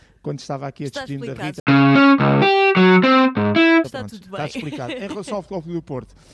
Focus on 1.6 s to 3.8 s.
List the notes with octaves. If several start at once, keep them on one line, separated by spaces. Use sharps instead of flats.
C#3
C#4
C#2
G4
F#3
C4
G#2
E4